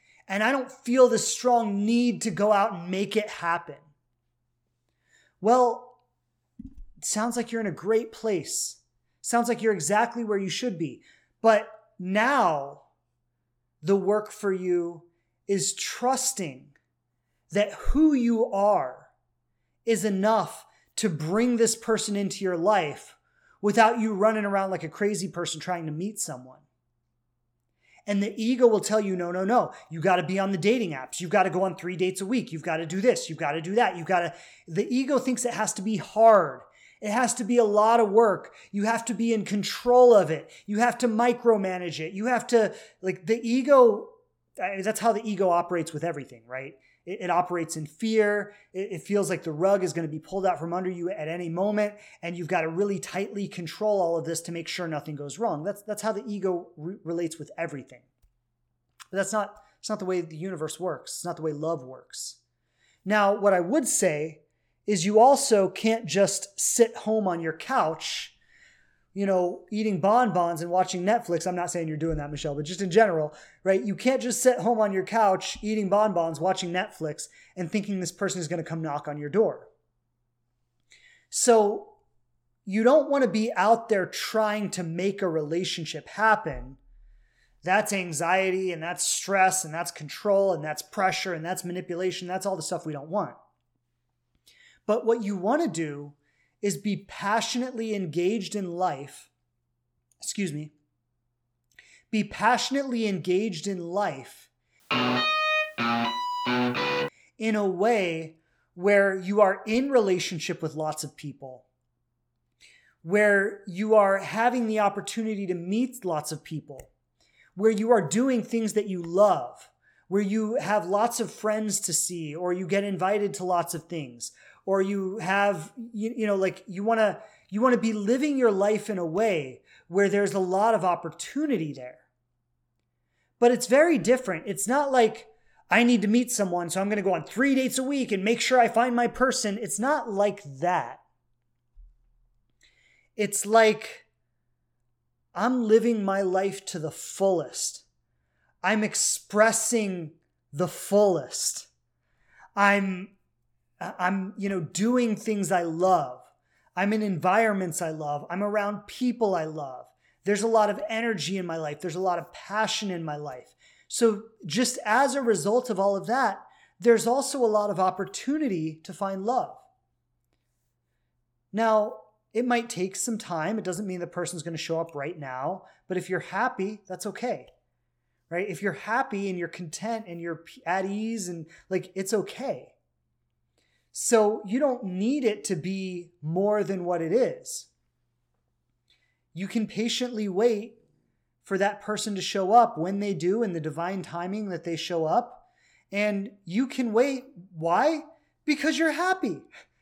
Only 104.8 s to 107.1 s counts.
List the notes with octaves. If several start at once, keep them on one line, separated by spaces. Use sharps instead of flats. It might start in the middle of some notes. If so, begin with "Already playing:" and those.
B2 D3
D#5
A#2
B5
B2
D2 B4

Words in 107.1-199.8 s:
in a way where you are in relationship with lots of people, where you are having the opportunity to meet lots of people, where you are doing things that you love, where you have lots of friends to see, or you get invited to lots of things, or you have, you, you know, like you want to, you want to be living your life in a way where there's a lot of opportunity there. But it's very different. It's not like, I need to meet someone, so I'm going to go on three dates a week and make sure I find my person. It's not like that. It's like I'm living my life to the fullest. I'm expressing the fullest. I'm I'm, you know, doing things I love. I'm in environments I love. I'm around people I love. There's a lot of energy in my life. There's a lot of passion in my life. So just as a result of all of that, there's also a lot of opportunity to find love. Now, it might take some time. It doesn't mean the person's going to show up right now, but if you're happy, that's okay. Right? If you're happy and you're content and you're at ease and like it's okay. So you don't need it to be more than what it is. You can patiently wait for that person to show up when they do in the divine timing that they show up. And you can wait. Why? Because you're happy.